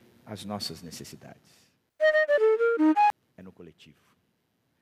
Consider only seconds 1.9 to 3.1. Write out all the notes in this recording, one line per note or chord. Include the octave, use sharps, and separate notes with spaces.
D#5
D#5
D5
A4
A#4
D#4
G#5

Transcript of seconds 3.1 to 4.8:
É no coletivo.